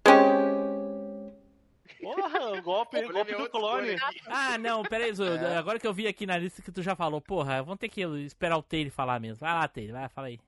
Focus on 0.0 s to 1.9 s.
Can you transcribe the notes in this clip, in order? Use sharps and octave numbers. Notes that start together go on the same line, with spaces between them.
G#3 C4 C#4 G4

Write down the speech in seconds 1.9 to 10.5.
Porra, o golpe, O golpe é do clone. Ah, não, peraí. É. Agora que eu vi aqui na lista que tu já falou, porra, vamos ter que esperar o Taylor falar mesmo. Vai lá, Taylor, vai, fala aí.